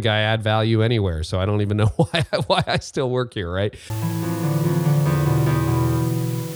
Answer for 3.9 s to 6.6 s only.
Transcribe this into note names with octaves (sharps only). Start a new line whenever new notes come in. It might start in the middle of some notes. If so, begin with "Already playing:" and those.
Already playing: A2 A5
E3
F2
D3
F2
D3
E2
B2
E2
B2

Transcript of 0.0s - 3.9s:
I add value anywhere. So I don't even know why, why I still work here, right?